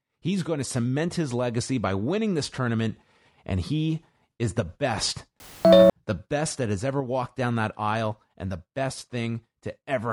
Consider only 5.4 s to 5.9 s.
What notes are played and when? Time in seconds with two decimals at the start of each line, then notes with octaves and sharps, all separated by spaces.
5.65 F#3 E4 E5
5.73 C#5